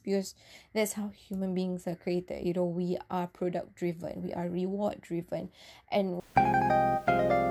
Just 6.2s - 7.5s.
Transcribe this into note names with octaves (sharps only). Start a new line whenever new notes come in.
C2 C3 F3 G#3 G5
G#5
G5
G#5
D#5 G5
C2 C3 F3 G#3 F5
D#5
D5 F5